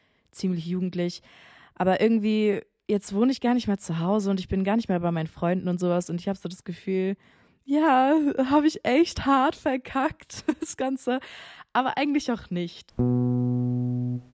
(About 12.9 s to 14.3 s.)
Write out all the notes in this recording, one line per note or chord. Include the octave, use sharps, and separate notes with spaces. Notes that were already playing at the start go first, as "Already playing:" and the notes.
B2